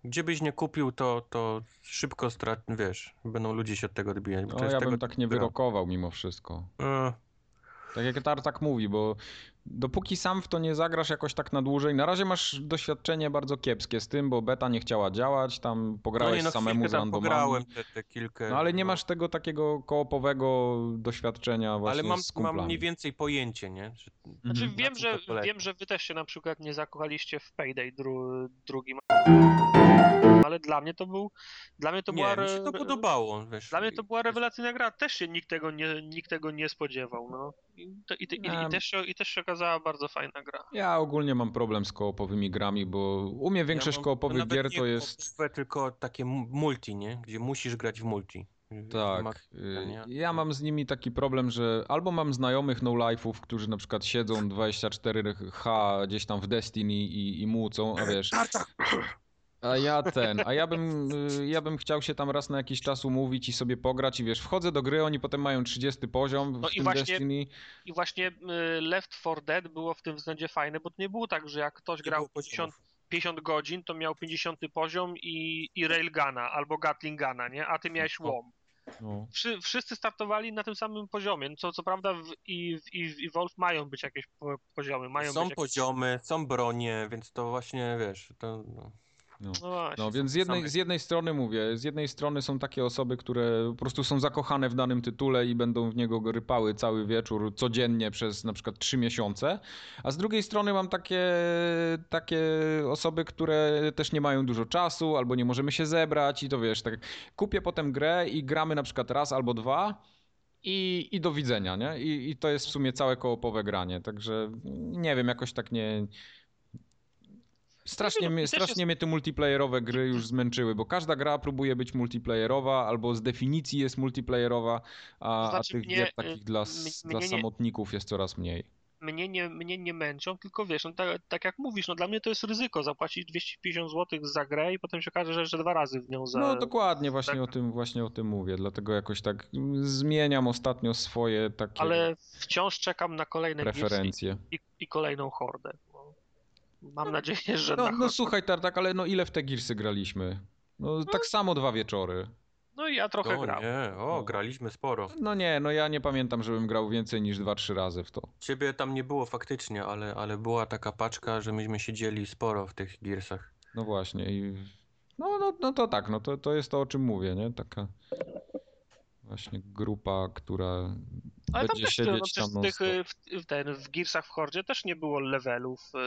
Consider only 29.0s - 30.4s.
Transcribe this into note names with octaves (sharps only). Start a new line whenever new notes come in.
F5
E2 E3 G3 G5
A#5
A#5
A1 G2 F3 A3 A5
G5
F5
G4
A2 F3 A3 A4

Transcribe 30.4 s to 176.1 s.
ale dla mnie to był, dla mnie to była, nie, mi się to podobało, wiesz. dla mnie to była rewelacyjna gra, też się nikt tego nie, nikt tego nie spodziewał, no. I, to, i, i, i, też się, I też się okazała bardzo fajna gra. Ja ogólnie mam problem z koopowymi grami, bo u mnie większość Ja mam- koopowych nawet gier nie to jest... koopowe, Tylko takie mu- multi, nie? Gdzie musisz grać w multi. Tak. Y? Ja mam z nimi taki problem, że albo mam znajomych no-life'ów, którzy na przykład siedzą 24H gdzieś tam w Destiny i, i mucą, a wiesz... A ja ten, a ja bym, y, ja bym chciał się tam raz na jakiś czas umówić i sobie pograć i wiesz, wchodzę do gry, oni potem mają 30 poziom w No i tym właśnie- Destiny. I właśnie y, Left 4 Dead było w tym względzie fajne, bo to nie było tak, że jak ktoś Nie grał było 50, poziomów. 50 godzin, to miał 50 poziom i, i Railguna albo Gatlingana, nie? A ty miałeś No. łom. No. Wszy, wszyscy startowali na tym samym poziomie. Co, co prawda w, i, w, i w Evolve mają być jakieś po, poziomy. Mają Są być jakieś... poziomy, są bronie, więc to właśnie, wiesz, to... No. No. No właśnie. No więc z jednej, z jednej strony mówię, z jednej strony są takie osoby, które po prostu są zakochane w danym tytule i będą w niego rypały cały wieczór, codziennie przez na przykład trzy miesiące, a z drugiej strony mam takie, takie osoby, które też nie mają dużo czasu albo nie możemy się zebrać i to wiesz, tak kupię potem grę i gramy na przykład raz albo dwa i, i do widzenia, nie? I, I to jest w sumie całe kołopowe granie, także nie wiem, jakoś tak nie... Strasznie, no, mnie, strasznie jest- mnie te multiplayerowe gry już zmęczyły, bo każda gra próbuje być multiplayerowa, albo z definicji jest multiplayerowa, a, To znaczy a tych mnie, gier takich dla, mnie nie- samotników jest coraz mniej. Mnie nie, mnie nie męczą, tylko wiesz, no tak, tak jak mówisz, no dla mnie to jest ryzyko zapłacić 250 zł za grę i potem się okaże, że, że dwa razy w nią za... No dokładnie, właśnie, tak. o tym, właśnie o tym mówię, dlatego jakoś tak zmieniam ostatnio swoje takie Ale wciąż czekam na kolejne preferencje. i, i kolejną hordę. No. Mam nadzieję, że No, na no słuchaj Tartak, ale no ile w te Gearsy graliśmy? No tak samo dwa wieczory. No i ja trochę O gram. nie, o, graliśmy sporo. No nie, no ja nie pamiętam, żebym grał więcej niż dwa, trzy razy w to. Ciebie tam nie było faktycznie, ale, ale była taka paczka, że myśmy siedzieli sporo w tych Gearsach. No właśnie i no, no, no to tak, no to, to jest to o czym mówię, nie? Taka właśnie grupa, która Ale tam będzie też no, siedzieć przecież tam w, tych, w, w, ten, w Gearsach w Hordzie też nie było levelów,